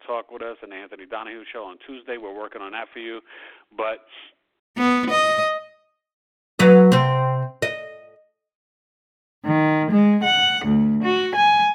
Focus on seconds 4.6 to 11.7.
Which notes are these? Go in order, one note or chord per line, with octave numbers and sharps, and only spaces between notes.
B3
D#5
F#3 B4 D#5
C3 C4
D#5
D#3
G#3
F#5
D2
F#4
G#5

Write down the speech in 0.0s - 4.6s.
talk with us, an Anthony Donahue show on Tuesday. We're working on that for you. But